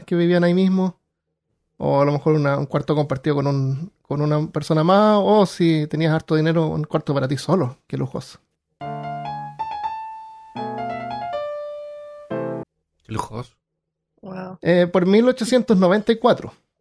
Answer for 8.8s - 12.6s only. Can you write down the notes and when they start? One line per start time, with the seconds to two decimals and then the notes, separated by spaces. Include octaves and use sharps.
8.81 D3 A3 F5
9.03 F5
9.25 G#5
9.59 A5
9.71 G#5
9.84 A5
10.55 B2 A3 G#5
10.78 F5
10.90 E5
11.00 F5
11.10 G#5
11.21 F5
11.33 D5
12.30 C3 E3 A3 C5